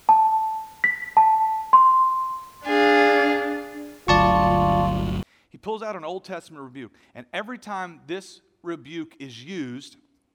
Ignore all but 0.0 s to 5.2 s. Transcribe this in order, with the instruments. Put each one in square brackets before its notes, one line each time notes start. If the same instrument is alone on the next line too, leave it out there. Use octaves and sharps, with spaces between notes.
[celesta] A5
B6
A5
C6
[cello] D4 [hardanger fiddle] G#4 F5
[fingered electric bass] G1 D2 F#3 [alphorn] F4 [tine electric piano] D5 A5 C#6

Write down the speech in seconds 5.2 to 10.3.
He pulls out an Old Testament rebuke. And every time this rebuke is used,